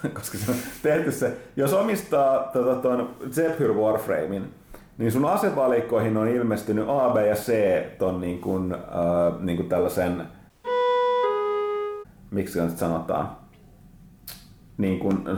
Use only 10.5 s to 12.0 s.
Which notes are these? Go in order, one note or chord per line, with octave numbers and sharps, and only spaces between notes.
B4
G#4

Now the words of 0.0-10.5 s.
koska se on tehty se, jos omistaa tota, tuon Zephyr Warframein, niin sun asevalikoihin on ilmestynyt A, B ja C ton niin kuin, äh, niin kuin tällaisen,